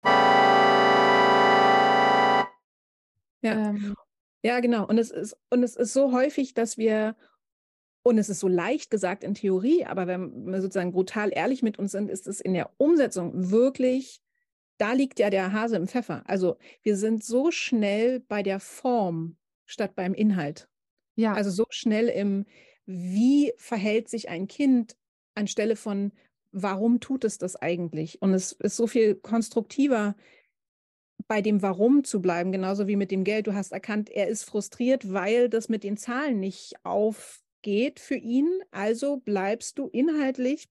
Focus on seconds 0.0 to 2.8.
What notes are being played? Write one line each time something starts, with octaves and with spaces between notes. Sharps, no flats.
C#3 G3 A3 B3 G4 B5